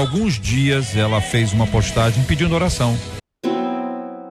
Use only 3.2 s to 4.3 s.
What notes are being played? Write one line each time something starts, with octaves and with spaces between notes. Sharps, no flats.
F#3 B3 C4 E4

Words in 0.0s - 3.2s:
Alguns dias ela fez uma postagem pedindo oração